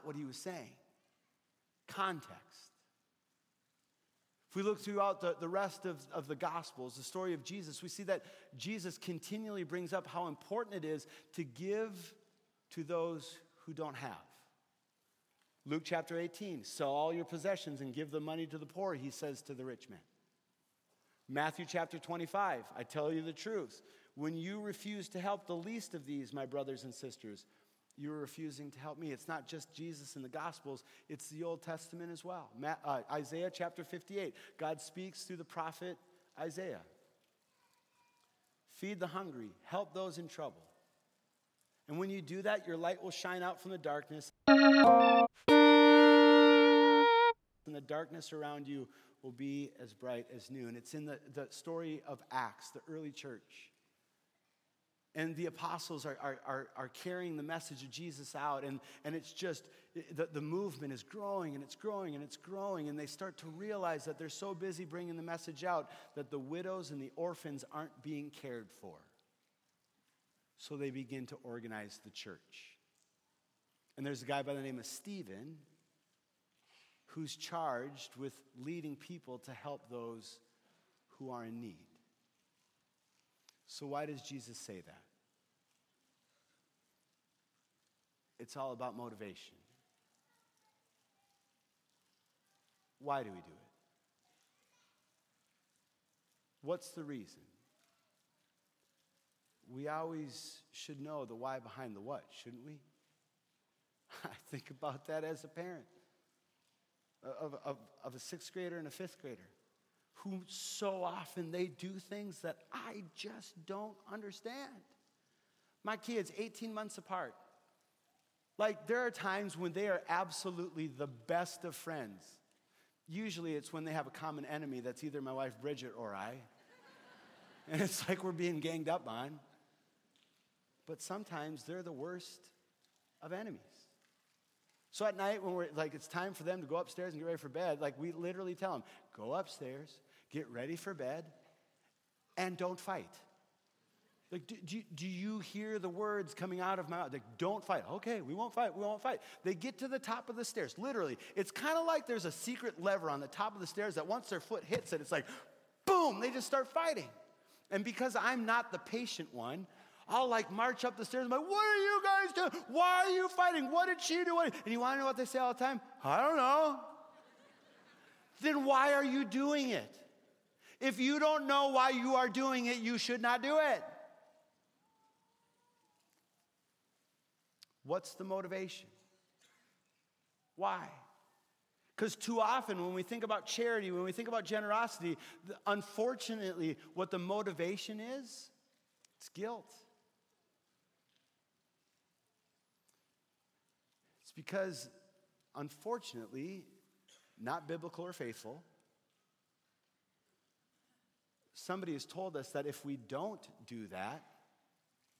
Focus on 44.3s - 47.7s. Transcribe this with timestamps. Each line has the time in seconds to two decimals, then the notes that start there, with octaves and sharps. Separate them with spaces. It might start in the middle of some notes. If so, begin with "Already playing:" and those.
44.48 C#4 D#5 F6
44.84 A#3 C4
45.00 A5
45.49 D4 A#4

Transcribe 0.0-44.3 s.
what he was saying context. If we look throughout the, the rest of, of the Gospels, the story of Jesus, we see that Jesus continually brings up how important it is to give to those who don't have. Luke chapter 18, sell all your possessions and give the money to the poor, he says to the rich man. Matthew chapter 25, I tell you the truth. When you refuse to help the least of these, my brothers and sisters, you're refusing to help me. It's not just Jesus in the Gospels, it's the Old Testament as well. uh, Isaiah chapter 58, God speaks through the prophet Isaiah. Feed the hungry, help those in trouble. And when you do that, your light will shine out from the darkness,